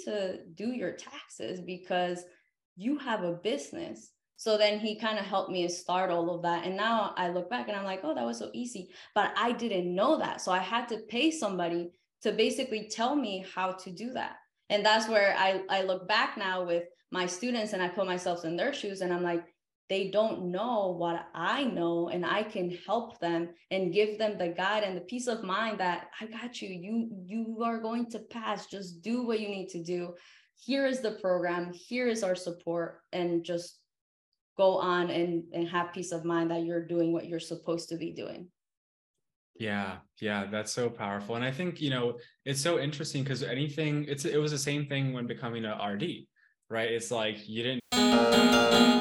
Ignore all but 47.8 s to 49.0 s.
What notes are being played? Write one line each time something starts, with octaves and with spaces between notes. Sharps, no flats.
G#3 B3 F#5
A#2
F3 G#3 B3
A#2 F5
F3 G#3 B3